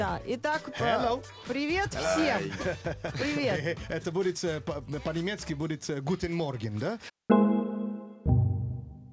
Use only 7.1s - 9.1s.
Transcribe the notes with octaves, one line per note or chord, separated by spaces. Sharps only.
G#3 A#3 E4 G#4 C5
D2 G2 B2